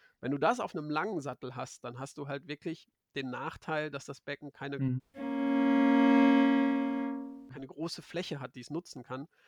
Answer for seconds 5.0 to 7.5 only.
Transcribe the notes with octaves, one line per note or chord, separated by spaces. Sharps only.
A#3 C#4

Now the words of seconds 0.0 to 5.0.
Wenn du das auf einem langen Sattel hast, dann hast du halt wirklich den Nachteil, dass das Becken keine, mhm.